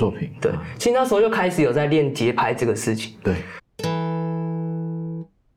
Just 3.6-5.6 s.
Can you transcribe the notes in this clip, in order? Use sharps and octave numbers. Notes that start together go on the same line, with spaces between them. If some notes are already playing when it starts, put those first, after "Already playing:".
E3 A4